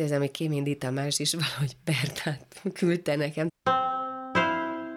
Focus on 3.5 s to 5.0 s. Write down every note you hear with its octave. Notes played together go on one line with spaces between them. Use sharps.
C4
E4 C5 F5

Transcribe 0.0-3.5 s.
érzem, hogy Kémindi Tamás is valahogy Bertát küldte nekem,